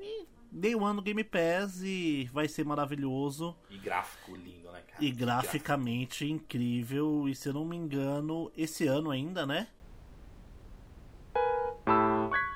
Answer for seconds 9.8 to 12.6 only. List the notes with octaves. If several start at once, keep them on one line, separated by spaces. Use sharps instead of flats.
A#4 B4 G#5
A2 G4 A5 B5 E6
C#6 F#6 G#6 B6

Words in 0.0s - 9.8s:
E Day One no Game Pass e vai ser maravilhoso. E gráfico lindo, né, cara? E graficamente incrível. E se eu não me engano, esse ano ainda, né?